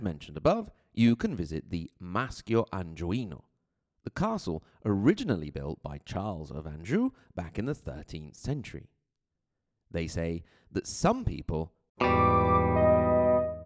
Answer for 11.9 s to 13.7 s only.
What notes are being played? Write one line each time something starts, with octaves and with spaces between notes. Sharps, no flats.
E2 G#2 B2 G3 D6
D#5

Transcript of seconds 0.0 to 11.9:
mentioned above, you can visit the Maschio Angioino, the castle originally built by Charles of Anjou back in the 13th century. They say that some people